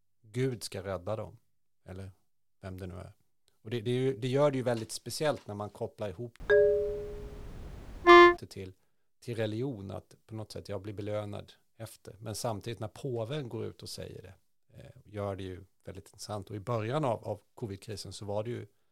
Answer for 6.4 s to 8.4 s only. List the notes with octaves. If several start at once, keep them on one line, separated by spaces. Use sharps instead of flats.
G#4 D5
F4 F5 D6